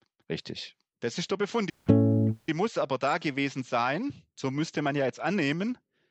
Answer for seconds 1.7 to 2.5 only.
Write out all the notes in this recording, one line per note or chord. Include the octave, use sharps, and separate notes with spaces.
A2 A3 C#4